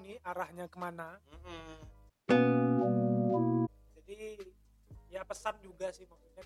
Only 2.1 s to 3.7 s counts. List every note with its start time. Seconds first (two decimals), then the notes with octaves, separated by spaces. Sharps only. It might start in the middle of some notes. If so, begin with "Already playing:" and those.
2.30 B2 A#3 B3 C#4
2.81 B2 G3 A#3
3.32 B2 A#3 E4